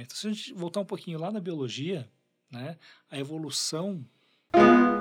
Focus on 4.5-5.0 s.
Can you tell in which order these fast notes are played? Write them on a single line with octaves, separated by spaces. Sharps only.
F4 G#3 B3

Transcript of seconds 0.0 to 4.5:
Então, se a gente voltar um pouquinho lá na biologia, né, a evolução